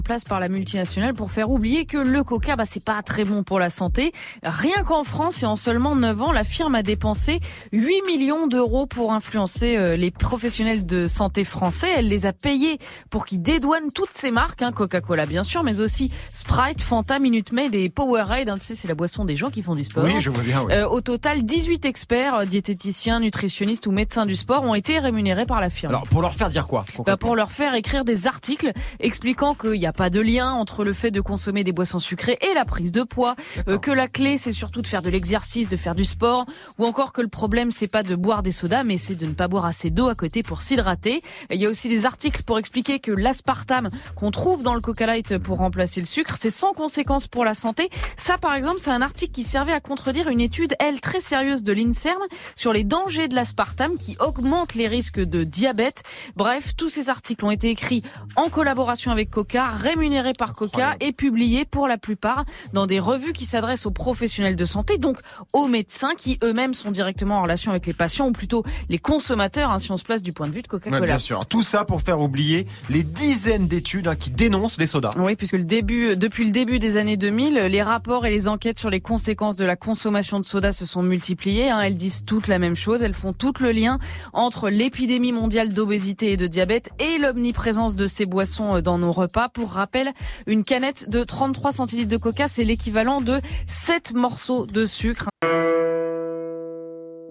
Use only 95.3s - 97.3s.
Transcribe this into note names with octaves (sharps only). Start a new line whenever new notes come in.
E3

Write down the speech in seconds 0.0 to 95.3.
place par la multinationale pour faire oublier que le coca, bah, c'est pas très bon pour la santé. Rien qu'en France et en seulement 9 ans, la firme a dépensé 8 millions d'euros pour influencer euh, les professionnels de santé français. Elle les a payés pour qu'ils dédouanent toutes ces marques, hein, Coca-Cola bien sûr, mais aussi Sprite, Fanta, Minute Maid et Powerade. Hein, tu sais, c'est la boisson des gens qui font du sport. Oui, je vois bien. oui. Euh, au total, 18 experts, euh, diététiciens, nutritionnistes ou médecins du sport ont été rémunérés par la firme. Alors pour leur faire dire quoi Bah, pour leur faire écrire des articles expliquant qu'il n'y a pas de lien entre le fait de consommer des boissons sucrées et la prise de poids, euh, que la clé c'est surtout de faire de l'exercice, de faire du sport, ou encore que le problème c'est pas de boire des sodas, mais c'est de ne pas boire assez d'eau à côté pour s'hydrater. Il y a aussi des articles pour expliquer que l'aspartame qu'on trouve dans le Coca Light pour remplacer le sucre, c'est sans conséquence pour la santé. Ça par exemple, c'est un article qui servait à contredire une étude, elle, très sérieuse de l'INSERM sur les dangers de l'aspartame qui augmente les risques de diabète. Bref, tous ces articles ont été écrits en collaboration avec Coca, rémunérés par Coca et publiés pour la plupart dans des revues qui s'adressent aux professionnels de santé, donc aux médecins qui eux-mêmes sont directement en relation avec les patients ou plutôt les consommateurs, hein, si on se place du point de vue de Ouais, Coca-Cola. bien sûr. Tout ça pour faire oublier les dizaines d'études hein, qui dénoncent les sodas. Oui, puisque le début, depuis le début des années 2000, les rapports et les enquêtes sur les conséquences de la consommation de soda se sont multipliés. hein. Elles disent toutes la même chose. Elles font tout le lien entre l'épidémie mondiale d'obésité et de diabète et l'omniprésence de ces boissons euh, dans nos repas. Pour rappel, une canette de 33 centilitres de coca, c'est l'équivalent de 7 morceaux de sucre.